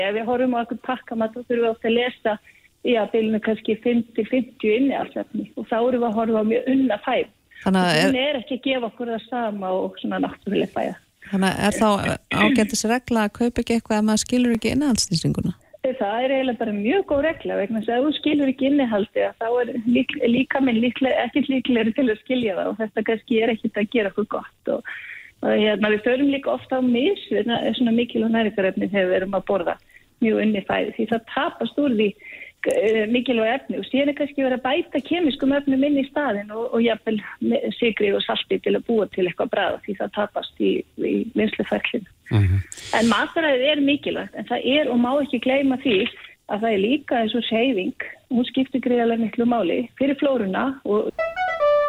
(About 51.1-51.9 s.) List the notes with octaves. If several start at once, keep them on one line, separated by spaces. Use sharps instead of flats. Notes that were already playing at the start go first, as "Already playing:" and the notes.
E5
F#5
E5
D5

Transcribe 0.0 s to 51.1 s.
Ef við horfum á eitthvað pakkamat þá þurfum við átt að lesa í að bylnu kannski 50-50 innihaldefni og þá erum við að horfa á mjög unna fæð. Þannig að er... er ekki að gefa okkur það sama og svona náttúrulega fæða. Þannig að er þá ágættis regla að kaupa ekki eitthvað að maður skilur ekki innihaldstýsinguna? Það er eiginlega bara mjög góð regla vegna þess að ef þú skilur ekki innihaldi þá er lík, líka minn ekki líklegri til að skilja það og þetta kannski er ekkit að gera okkur gott og, og hérna, við förum líka ofta á mis svona mikil og nærikarefni þegar við erum að borða mjög unni fæði því það tapast úr því mikilvæg efni og síðan er kannski verið að bæta kemiskum efnum inn í staðin og, og jafnvel sigri og salti til að búa til eitthvað bræða því það tapast í, í minnsluferlinu. Mm -hmm. En mataræðið er mikilvægt en það er og má ekki gleyma því að það er líka eins og seyfing hún skiptir greiðarlega miklu máli fyrir flórunna og